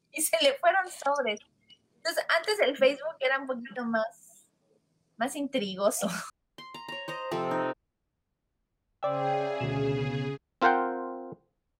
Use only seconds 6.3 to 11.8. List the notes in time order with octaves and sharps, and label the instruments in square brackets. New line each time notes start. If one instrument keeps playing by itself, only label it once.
[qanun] C6
A#5
C#5 A#5
C5 D#5 A#5
C3 F3 C4 A4
D#4
[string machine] C#3 G#4 [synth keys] C5 D5 E5 [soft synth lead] G5
[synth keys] D2 E7 [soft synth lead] B2
[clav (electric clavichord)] C4 F4 A#4 C5 F#5 G5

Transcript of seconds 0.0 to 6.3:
Y se le fueron sobres. Entonces, antes el Facebook era un poquito más más intrigoso.